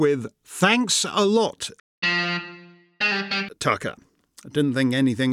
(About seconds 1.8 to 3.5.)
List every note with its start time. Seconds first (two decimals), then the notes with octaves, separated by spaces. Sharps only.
2.03 F3
3.01 G#3
3.11 G3
3.31 G3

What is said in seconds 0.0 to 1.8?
with Thanks a lot,